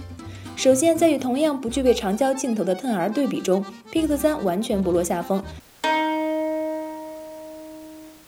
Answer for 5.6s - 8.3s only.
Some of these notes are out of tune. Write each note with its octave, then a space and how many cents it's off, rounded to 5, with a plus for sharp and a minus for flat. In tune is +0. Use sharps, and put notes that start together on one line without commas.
D#4 +10